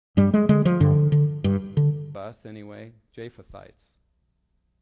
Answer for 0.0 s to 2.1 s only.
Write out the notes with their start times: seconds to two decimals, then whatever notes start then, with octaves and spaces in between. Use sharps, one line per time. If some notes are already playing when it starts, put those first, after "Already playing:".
0.17 G2 G3
0.34 G#3
0.49 D3 G#3
0.65 F3
0.80 G2 D3
1.12 D3
1.44 G2
1.77 D3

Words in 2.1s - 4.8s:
us anyway, Japhethites